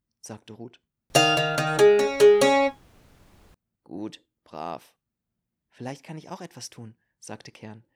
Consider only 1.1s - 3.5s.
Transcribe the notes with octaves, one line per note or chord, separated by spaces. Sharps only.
D#3 F5
D#3
D#3
G#3
C#4
G#3
C#4